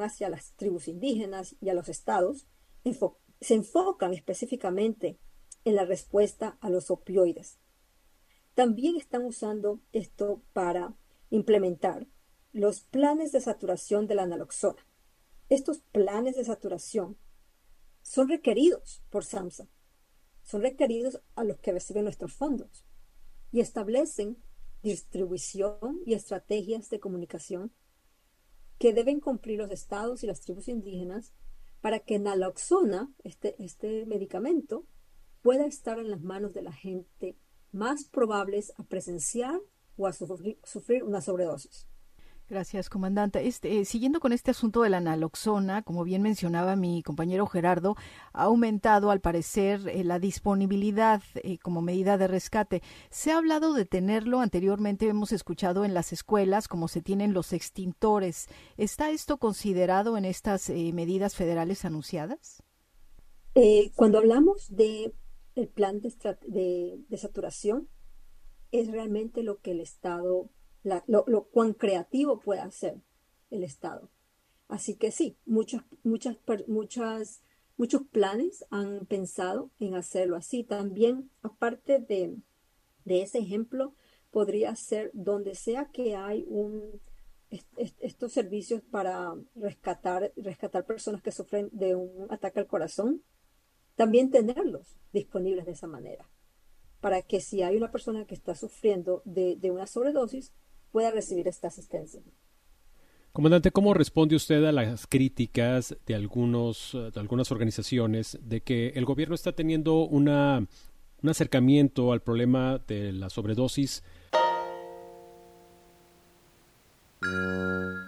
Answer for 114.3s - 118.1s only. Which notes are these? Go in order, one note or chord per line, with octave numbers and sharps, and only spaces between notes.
F3 A#4 D#5
F#2 F6 G#6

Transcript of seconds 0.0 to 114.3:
hacia las tribus indígenas y a los estados, se enfocan específicamente en la respuesta a los opioides. También están usando esto para implementar los planes de saturación de la naloxona. Estos planes de saturación son requeridos por SAMSA, son requeridos a los que reciben nuestros fondos y establecen distribución y estrategias de comunicación que deben cumplir los estados y las tribus indígenas para que naloxona, este, este medicamento, pueda estar en las manos de la gente más probables a presenciar o a sufrir una sobredosis. Gracias, comandante. Este, eh, siguiendo con este asunto de la naloxona, como bien mencionaba mi compañero Gerardo, ha aumentado al parecer eh, la disponibilidad eh, como medida de rescate. Se ha hablado de tenerlo anteriormente, hemos escuchado en las escuelas como se tienen los extintores. ¿Está esto considerado en estas medidas federales anunciadas? cuando hablamos de el plan de, de saturación, es realmente lo que el Estado lo, cuán creativo puede ser el Estado. Así que sí, muchas, muchas, muchas, muchos planes han pensado en hacerlo así. También, aparte de, de ese ejemplo, podría ser donde sea que hay un estos servicios para rescatar, rescatar personas que sufren de un ataque al corazón, también tenerlos disponibles de esa manera, para que si hay una persona que está sufriendo de, de una sobredosis, pueda recibir esta asistencia. Comandante, ¿cómo responde usted a las críticas de, algunos, de algunas organizaciones de que el gobierno está teniendo una, un acercamiento al problema de la sobredosis